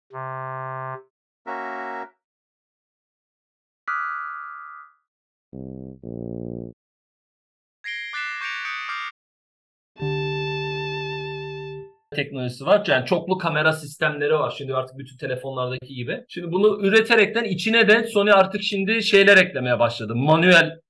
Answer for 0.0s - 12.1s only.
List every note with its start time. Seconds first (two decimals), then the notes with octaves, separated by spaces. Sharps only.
0.12 C3
1.47 A#3 C#4 F#4 A#4 E5
3.88 D6 D#6 F6 F#6 G#6 B6
5.53 C2
6.03 A#1
7.84 G#6 A#6 C7 D7 G7
8.13 D6 F#6 A6 B6 C7 E7
8.41 C#6 G6 A#6 C#7 D7 F7
8.65 D#6 F#6 G6 C#7 D7
8.88 C#6 D6 F6 G6 C7
9.99 C2 D3 G4 A5